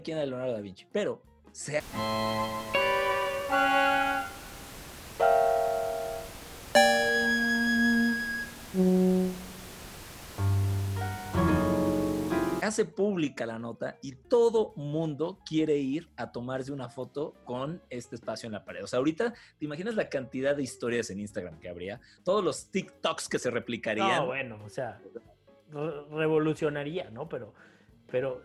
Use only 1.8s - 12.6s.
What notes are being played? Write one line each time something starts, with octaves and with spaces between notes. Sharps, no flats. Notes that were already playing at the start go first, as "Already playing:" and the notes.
A2 E5 C6
G4 B4 C#5 D5 B5
C#4 F5 G5 F6 F#6
A#4 C#5 E5 F5 G5 F6
A#3 D5 G5 G#6
F#3
G2
A#4 F#5
F#1 E2 F#3 F4 C#5
A#3 D#4 E4 G#4 A4
C4 E4 F4 G4 G#4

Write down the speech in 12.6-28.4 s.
hace pública la nota y todo mundo quiere ir a tomarse una foto con este espacio en la pared. O sea, ahorita te imaginas la cantidad de historias en Instagram que habría, todos los TikToks que se replicarían. No, bueno, o sea, revolucionaría, ¿no? Pero, pero